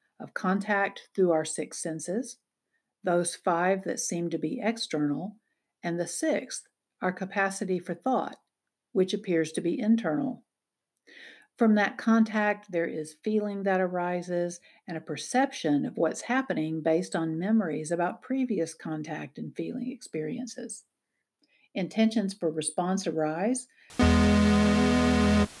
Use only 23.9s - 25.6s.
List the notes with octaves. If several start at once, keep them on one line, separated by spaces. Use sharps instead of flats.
E2 G#3 B3